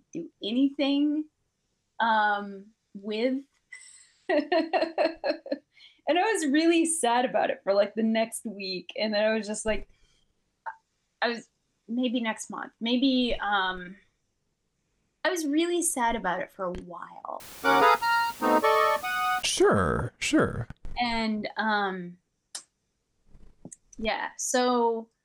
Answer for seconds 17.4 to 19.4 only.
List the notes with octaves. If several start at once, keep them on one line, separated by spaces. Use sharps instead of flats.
D#2 C#4 A#4 F#5 D6
G#4 A4 B4 F5 A#5 D#6
A#5 F6
B2 A3 C4 D#4
A4 D5 D#5 C#6
F#5 D#6